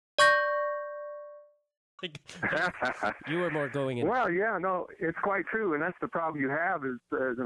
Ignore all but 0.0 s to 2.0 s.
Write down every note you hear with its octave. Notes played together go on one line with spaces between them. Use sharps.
D5 C#6 G6 A#6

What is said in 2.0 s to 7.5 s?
like you are more going in. Well, yeah, no, it's quite true, and that's the problem you have is as an